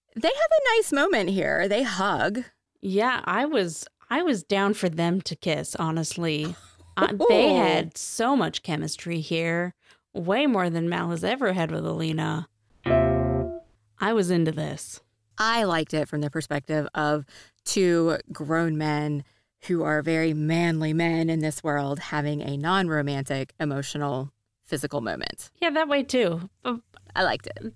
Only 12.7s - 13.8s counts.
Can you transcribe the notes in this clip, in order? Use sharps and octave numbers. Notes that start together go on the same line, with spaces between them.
D#2 C3 F4 E5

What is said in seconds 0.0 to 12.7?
They have a nice moment here. They hug. Yeah, I was I was down for them to kiss, honestly. Uh, they had so much chemistry here, way more than Mal has ever had with Alina.